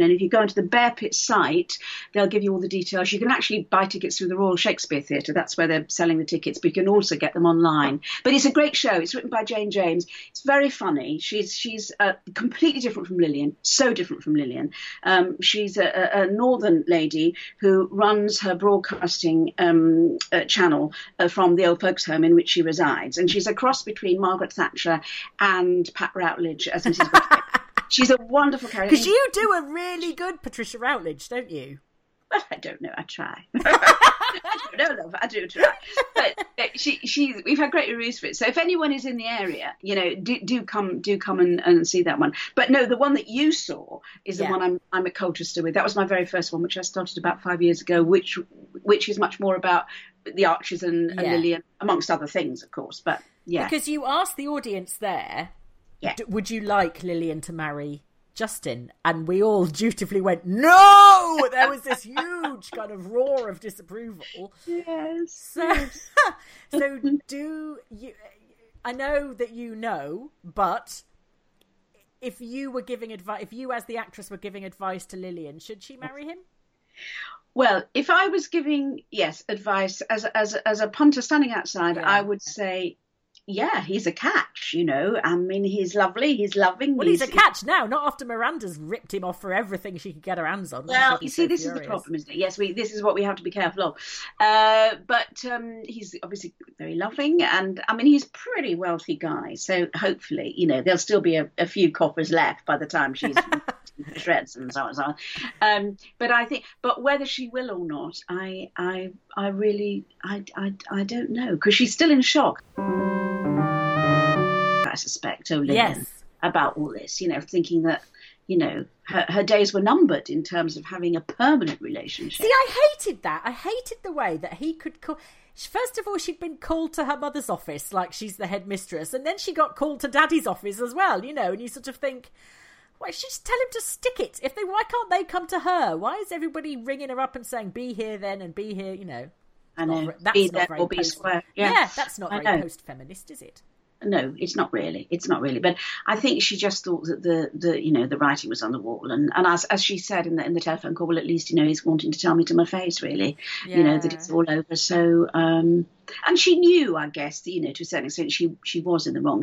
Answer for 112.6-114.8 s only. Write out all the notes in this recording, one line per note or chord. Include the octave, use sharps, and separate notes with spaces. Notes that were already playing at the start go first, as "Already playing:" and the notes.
G3 C5
F#3
G3
D3
D#3 D5
D#3 D#5
D3
D#3
F#3 D5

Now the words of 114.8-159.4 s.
I suspect, Yes. about all this. You know, thinking that. You know, her, her days were numbered in terms of having a permanent relationship. See, I hated that. I hated the way that he could call. First of all, she'd been called to her mother's office like she's the headmistress, and then she got called to daddy's office as well. You know, and you sort of think, why she just tell him to stick it? If they, why can't they come to her? Why is everybody ringing her up and saying, "Be here then" and "Be here"? You know, I Not that's Be not there very or be post- square. Yeah. Yeah. that's not very post-feminist, is it? No, it's not really. It's not really. But I think she just thought that the, the you know the writing was on the wall, and, and as as she said in the in the telephone call, well, at least you know he's wanting to tell me to my face, really, yeah. you know that it's all over. So, um, and she knew, I guess, that, you know, to a certain extent, she she was in the wrong.